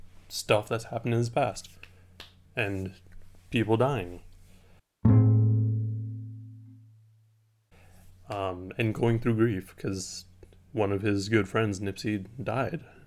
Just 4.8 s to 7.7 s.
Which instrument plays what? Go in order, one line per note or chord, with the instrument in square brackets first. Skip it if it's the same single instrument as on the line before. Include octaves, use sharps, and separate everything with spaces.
[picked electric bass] A2 G#3 [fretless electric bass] A3 C4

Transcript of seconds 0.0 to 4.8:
stuff that's happened in his past and people dying.